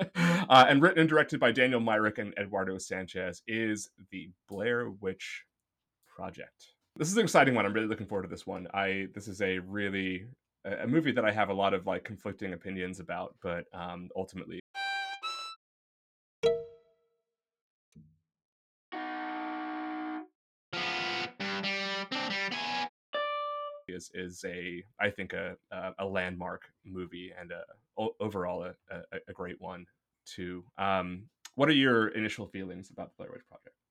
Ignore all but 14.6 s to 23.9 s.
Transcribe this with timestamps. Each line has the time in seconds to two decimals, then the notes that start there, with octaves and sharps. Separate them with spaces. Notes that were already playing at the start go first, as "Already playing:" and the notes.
14.75 G5
15.24 E6
16.43 A#4 E5
18.93 D#4 F#4
20.73 F3 B3
21.40 G2
21.63 G3
22.12 C4 D4
22.30 G3
22.52 B3 G#5
23.14 D5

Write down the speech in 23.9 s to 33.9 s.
is is a I think a a, landmark movie and a, overall a, a, a great one too. Um, what are your initial feelings about the Blair Witch Project?